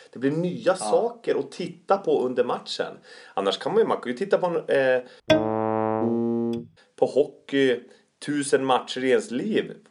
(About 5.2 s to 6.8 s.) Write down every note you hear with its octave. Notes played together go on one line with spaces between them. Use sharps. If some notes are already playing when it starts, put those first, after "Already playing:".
A2 D#4
A#2